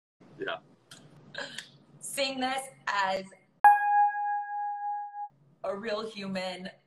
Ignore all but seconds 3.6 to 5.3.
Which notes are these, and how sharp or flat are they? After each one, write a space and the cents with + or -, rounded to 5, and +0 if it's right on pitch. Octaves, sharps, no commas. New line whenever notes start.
G#5 -15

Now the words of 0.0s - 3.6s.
Yeah. Seeing this as